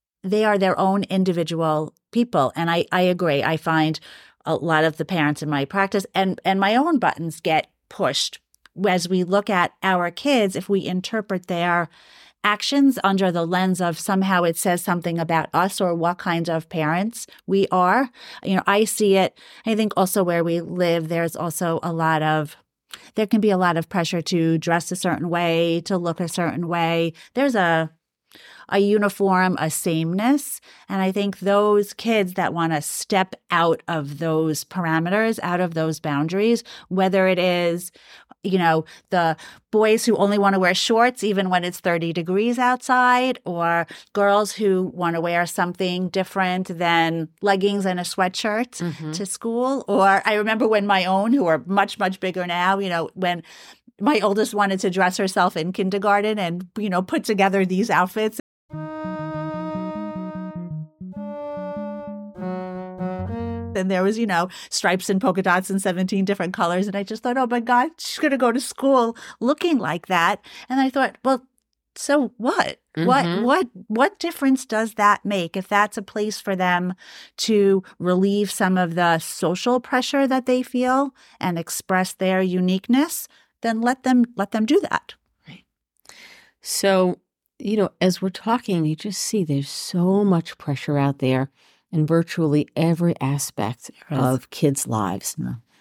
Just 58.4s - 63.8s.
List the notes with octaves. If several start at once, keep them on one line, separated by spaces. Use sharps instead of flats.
D#3 D#4
F#3
D#3
D#3
F3
F#3
G#3
F#3
F#3
F3
D#3
F#3
G#3 D4
F#3
G#3
G#3
F#3 G#3
F3 F#3
F#2
A#3
F#2